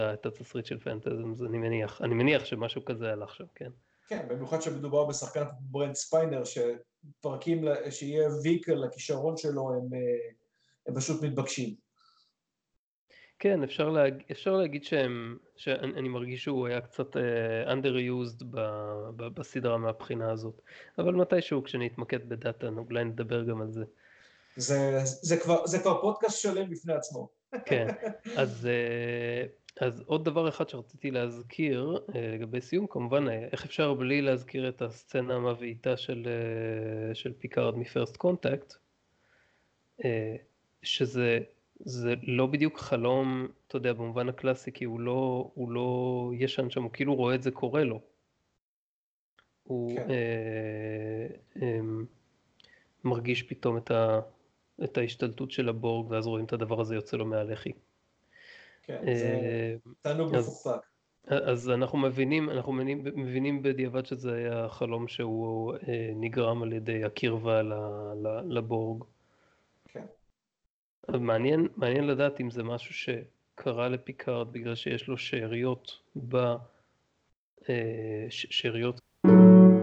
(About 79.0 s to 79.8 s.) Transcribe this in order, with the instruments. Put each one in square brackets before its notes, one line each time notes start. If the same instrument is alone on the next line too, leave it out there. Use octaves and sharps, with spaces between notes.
[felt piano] A2 A4 [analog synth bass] F#3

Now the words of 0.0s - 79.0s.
את התסריט של פנטזם, אז אני מניח, אני מניח שמשהו כזה הלך שם, כן. כן, במיוחד שמדובר בשחקן ברנד ספיינר, שפרקים, שיהיה vehicle לכישרון שלו, הם, אה, הם פשוט מתבקשים. כן, אפשר, להג... אפשר להגיד שהם, שאני מרגיש שהוא היה קצת uh, underused ב, ב, בסדרה מהבחינה הזאת, אבל מתישהו כשנתמקד בדאטה אולי נדבר גם על זה. זה, זה, כבר, זה כבר פודקאסט שלם בפני עצמו. כן, אז uh, אז עוד דבר אחד שרציתי להזכיר אה, לגבי סיום, כמובן אה, איך אפשר בלי להזכיר את הסצנה המבעיתה של, אה, של פיקארד מ First Contact, שזה זה לא בדיוק חלום, אתה יודע, במובן הקלאסי, כי הוא לא, הוא לא ישן שם, הוא כאילו רואה את זה קורה לו. הוא כן. אה, אה, מרגיש פתאום את, ה, את ההשתלטות של הבורג, ואז רואים את הדבר הזה יוצא לו מהלחי. כן, זה אה, תענוג מפוקפק. אז אנחנו מבינים, אנחנו מבינים, מבינים בדיעבד שזה היה חלום שהוא אה, נגרם על ידי הקרבה ל, ל, לבורג. כן. מעניין, מעניין לדעת אם זה משהו שקרה לפיקארד בגלל שיש לו שאריות ב... אה, שאריות